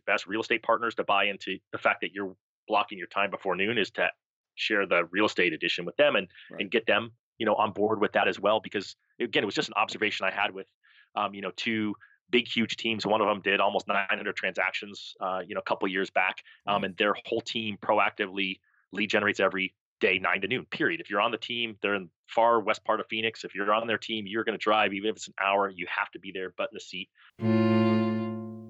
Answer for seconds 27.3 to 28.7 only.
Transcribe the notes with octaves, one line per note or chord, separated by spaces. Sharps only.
A2 F4